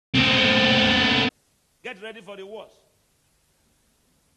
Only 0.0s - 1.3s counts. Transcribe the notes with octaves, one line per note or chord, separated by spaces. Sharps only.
B3 C4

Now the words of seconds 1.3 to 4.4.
Get ready for the worst.